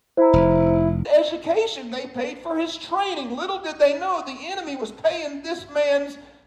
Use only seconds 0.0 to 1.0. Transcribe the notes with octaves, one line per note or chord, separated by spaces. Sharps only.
E4 C5 A#5
F1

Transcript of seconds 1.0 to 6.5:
education, they paid for his training. Little did they know the enemy was paying this man's